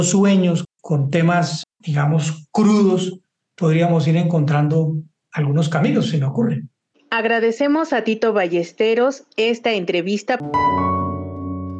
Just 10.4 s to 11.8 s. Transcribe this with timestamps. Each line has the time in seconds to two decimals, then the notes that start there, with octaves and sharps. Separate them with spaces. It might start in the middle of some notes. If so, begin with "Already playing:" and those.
Already playing: D3
10.54 B5
10.66 F#2
10.78 C#6
11.01 D3
11.36 F#2